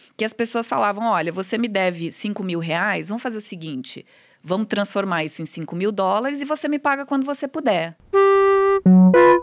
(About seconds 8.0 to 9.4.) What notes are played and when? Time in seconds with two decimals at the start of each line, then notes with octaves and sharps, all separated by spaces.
8.13 G4
8.86 F#3
9.14 F4 B4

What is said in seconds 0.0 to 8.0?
que as pessoas falavam: olha, você me deve 5 mil reais, vamos fazer o seguinte. Vamos transformar isso em 5 mil dólares e você me paga quando você puder.